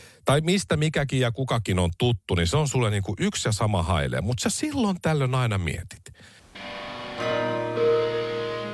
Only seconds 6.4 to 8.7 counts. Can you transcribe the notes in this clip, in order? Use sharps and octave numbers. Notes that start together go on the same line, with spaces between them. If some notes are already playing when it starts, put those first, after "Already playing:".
G2 B2
A#2 D#4 B5
G#3 C#4 A#4